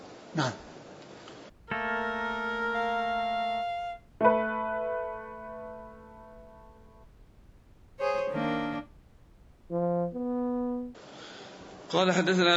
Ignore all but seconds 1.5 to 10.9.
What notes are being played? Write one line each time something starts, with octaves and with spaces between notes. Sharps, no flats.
A3 A#3 A4 A#4
F5
A3 B4
G#4 C5 C#5
D#3 A#3 D4
F3
B3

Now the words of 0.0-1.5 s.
نعم.